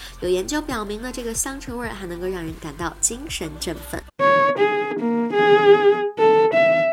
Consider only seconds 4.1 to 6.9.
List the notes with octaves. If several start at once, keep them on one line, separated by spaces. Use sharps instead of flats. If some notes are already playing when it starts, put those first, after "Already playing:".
C#5
G#4
A#3
G#4
A4
E5